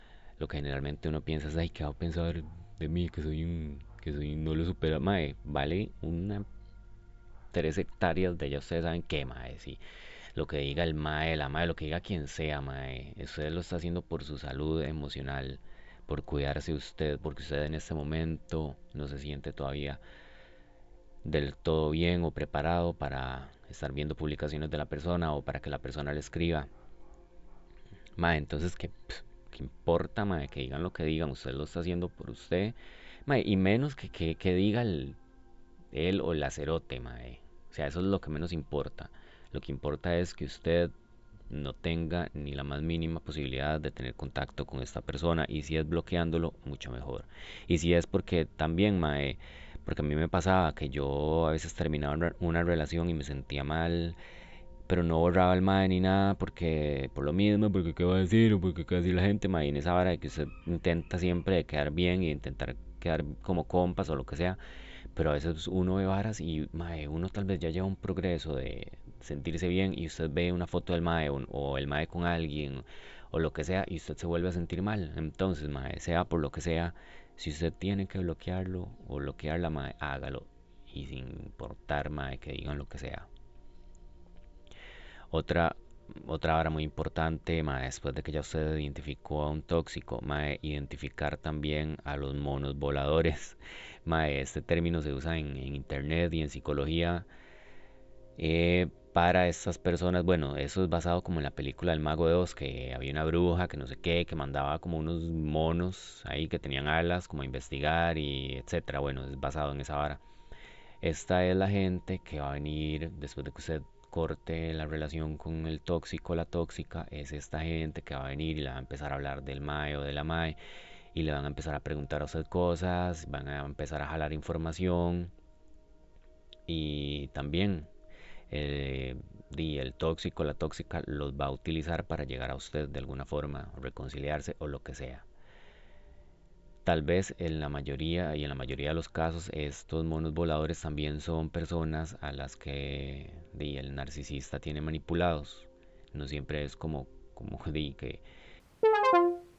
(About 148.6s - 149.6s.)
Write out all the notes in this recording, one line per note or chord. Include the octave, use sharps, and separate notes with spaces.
A4
G#4
C5
F4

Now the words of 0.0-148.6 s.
lo que generalmente uno piensa es ay qué va a pensar de mí que soy un que soy no lo supera mae vale una tres hectáreas de ella ustedes saben qué mae sí lo que diga el mae la mae lo que diga quien sea mae usted lo está haciendo por su salud emocional por cuidarse usted porque usted en este momento no se siente todavía del todo bien o preparado para estar viendo publicaciones de la persona o para que la persona le escriba. Ma, entonces, ¿qué, qué importa, ma? Que digan lo que digan, usted lo está haciendo por usted. Ma, y menos que, que, que diga el, él o el acerote, ma. O sea, eso es lo que menos importa. Lo que importa es que usted no tenga ni la más mínima posibilidad de tener contacto con esta persona y si es bloqueándolo mucho mejor y si es porque también mae porque a mí me pasaba que yo a veces terminaba una relación y me sentía mal, pero no borraba el mae ni nada porque por lo mismo, porque qué va a decir o porque qué va a decir la gente, mae, en esa vara de que usted intenta siempre quedar bien y intentar quedar como compas o lo que sea, pero a veces uno ve varas y mae, uno tal vez ya lleva un progreso de sentirse bien y usted ve una foto del mae o, o el mae con alguien o lo que sea y usted se vuelve a sentir mal. Entonces, mae, sea por lo que sea, si usted tiene que bloquearlo o bloquearla, mae, hágalo. Y sin importar, mae, que digan lo que sea. Otra, otra hora muy importante, mae, después de que ya usted identificó a un tóxico, mae, identificar también a los monos voladores. Este término se usa en, en internet y en psicología. Eh, para estas personas, bueno, eso es basado como en la película del Mago de Oz, que había una bruja que no sé qué, que mandaba como unos monos ahí que tenían alas como a investigar y etcétera. Bueno, es basado en esa vara. Esta es la gente que va a venir después de que usted corte la relación con el tóxico, la tóxica, es esta gente que va a venir y le va a empezar a hablar del mae o de la mae y le van a empezar a preguntar a usted cosas, van a empezar a jalar información y también eh, di, el tóxico, la tóxica, los va a utilizar para llegar a usted de alguna forma, reconciliarse o lo que sea. Tal vez en la mayoría y en la mayoría de los casos estos monos voladores también son personas a las que el narcisista tiene manipulados. No siempre es como, como que,